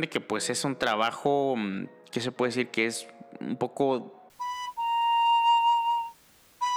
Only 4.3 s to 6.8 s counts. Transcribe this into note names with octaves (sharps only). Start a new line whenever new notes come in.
B5
A#5
B5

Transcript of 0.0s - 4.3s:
de que pues es un trabajo mm, que se puede decir que es un poco